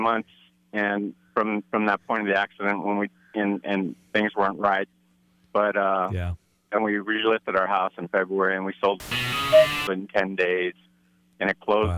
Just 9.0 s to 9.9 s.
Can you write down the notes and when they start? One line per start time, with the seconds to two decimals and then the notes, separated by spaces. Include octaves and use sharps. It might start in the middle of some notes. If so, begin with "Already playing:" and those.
9.12 B2
9.32 C#3
9.52 D3 D#5